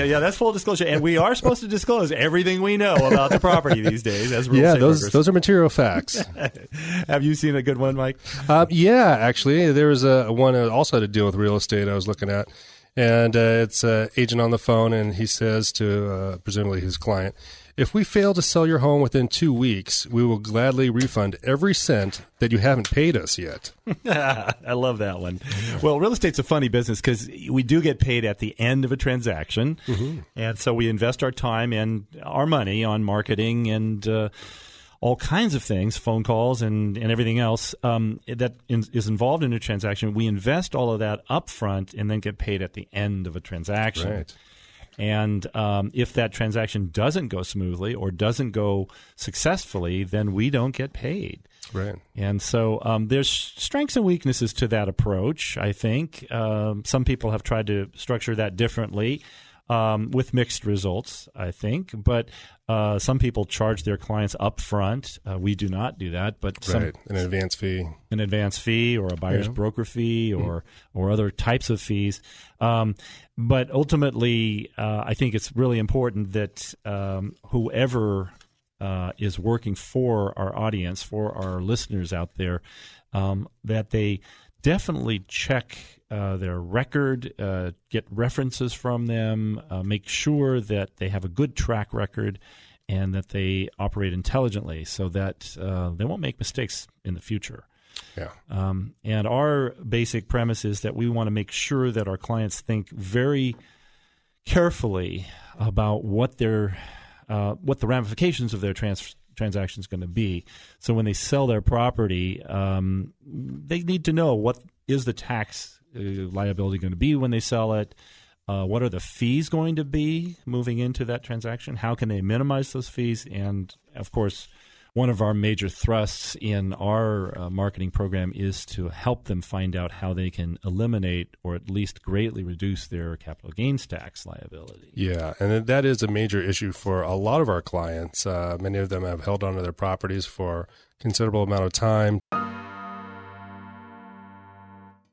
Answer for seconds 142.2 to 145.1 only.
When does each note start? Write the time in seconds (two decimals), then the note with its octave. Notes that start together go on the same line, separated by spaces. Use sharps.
142.32 G2 A#3 D#6 F6